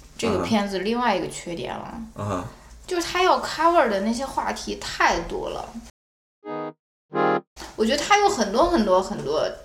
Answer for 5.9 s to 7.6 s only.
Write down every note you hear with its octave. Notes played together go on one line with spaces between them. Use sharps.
D#3 B3 D#4 G#4
D#3 G3 C4 F4 G#4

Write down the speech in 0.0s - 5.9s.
这个嗯片子另外一个缺点了。啊，就是他要 cover 的那些话题太多了，